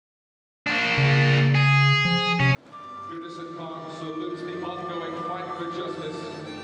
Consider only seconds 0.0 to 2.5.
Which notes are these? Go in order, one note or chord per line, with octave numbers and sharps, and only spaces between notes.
A#3 D4
C#3
G#4
F3
C3 C#4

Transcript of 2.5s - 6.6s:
Goodison Park salutes the ongoing fight for justice